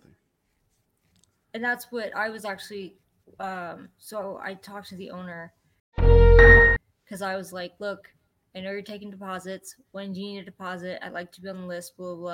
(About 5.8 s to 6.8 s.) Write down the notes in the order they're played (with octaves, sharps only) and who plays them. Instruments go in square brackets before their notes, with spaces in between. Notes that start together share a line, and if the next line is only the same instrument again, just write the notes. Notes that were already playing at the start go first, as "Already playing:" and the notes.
[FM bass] F1 [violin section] A#4
[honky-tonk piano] A#6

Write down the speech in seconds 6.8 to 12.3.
because I was like, "Look, I know you're taking deposits. When do you need a deposit? I'd like to be on the list." Blah blah.